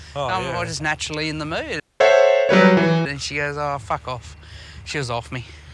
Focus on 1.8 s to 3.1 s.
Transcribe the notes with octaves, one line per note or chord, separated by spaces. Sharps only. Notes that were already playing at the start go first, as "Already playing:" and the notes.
A4 C5 C#5 E5 F#5
F#3 G3 B4 C#5
E3